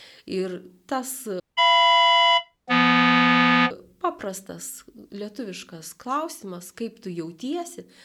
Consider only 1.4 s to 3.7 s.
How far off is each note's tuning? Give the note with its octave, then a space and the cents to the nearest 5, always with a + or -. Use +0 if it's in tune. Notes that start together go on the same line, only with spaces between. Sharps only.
F5 -40 B5 +0
F3 -30 B3 +0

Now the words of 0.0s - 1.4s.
Ir tas